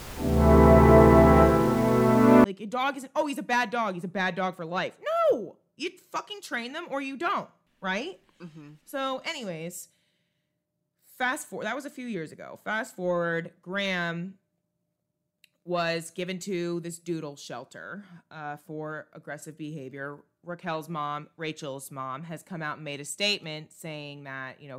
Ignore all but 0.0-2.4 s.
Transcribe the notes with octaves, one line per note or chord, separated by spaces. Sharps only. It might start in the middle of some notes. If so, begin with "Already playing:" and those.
D2 C3 E3 A3 B3 D4
C4 E4
D4 F4
C4 E4
B2 A3
B3 D4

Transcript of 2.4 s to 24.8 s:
Like a dog isn't oh he's a bad dog, he's a bad dog for life. No! You fucking train them or you don't, right? So, anyways, fast forward that was a few years ago. Fast forward, Graham was given to this doodle shelter uh, for aggressive behavior. Raquel's mom, Rachel's mom, has come out and made a statement saying that, you know,